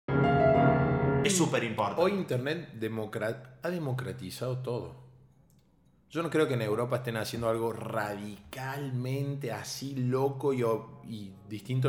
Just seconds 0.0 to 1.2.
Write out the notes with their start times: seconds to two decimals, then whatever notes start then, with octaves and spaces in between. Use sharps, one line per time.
0.08 F1 D#2 C#3
0.24 F5
0.40 E5
0.55 F1 D#2 C#3 F5
1.02 C#3